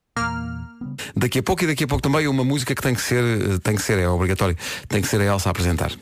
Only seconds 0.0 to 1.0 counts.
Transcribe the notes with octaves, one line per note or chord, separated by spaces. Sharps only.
E2 A#2 A#3 F6
C#3 G3 B3